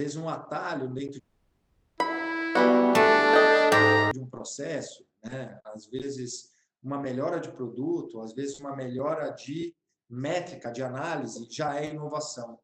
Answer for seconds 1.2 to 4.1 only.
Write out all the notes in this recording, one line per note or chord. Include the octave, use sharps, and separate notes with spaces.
E4 B5
E3 G3 B3 F#4
A3 D4 A4
D#5 G5
G#2 G4 A4 A#5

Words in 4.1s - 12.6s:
de um processo, né, às vezes uma melhora de produto, às vezes uma melhora de métrica, de análise, já é inovação.